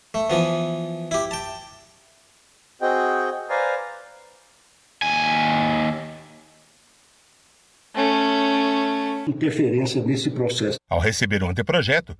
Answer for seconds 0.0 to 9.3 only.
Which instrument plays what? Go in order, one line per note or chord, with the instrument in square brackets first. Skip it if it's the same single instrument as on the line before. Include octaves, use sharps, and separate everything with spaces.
[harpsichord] A3
E3 F3 B3
E4 G4
G5 A5
[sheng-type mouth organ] C4 F#4 G#4 D#5 G5
B4 C5 D5 F5 G#5 A#5
[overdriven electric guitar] D#2 G#5
[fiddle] A3 C#4